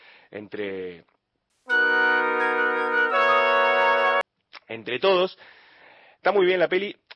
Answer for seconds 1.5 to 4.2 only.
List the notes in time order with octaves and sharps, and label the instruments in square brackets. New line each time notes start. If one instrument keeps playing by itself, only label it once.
[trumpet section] B3 D#4 F#4 A#4 [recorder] F#6
[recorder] G#6
F#6
G#6
F#6
[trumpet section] B3 F#4 A#4 C#5 E5 [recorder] E6
[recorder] D#6
C#6
A#5
A#5
F#5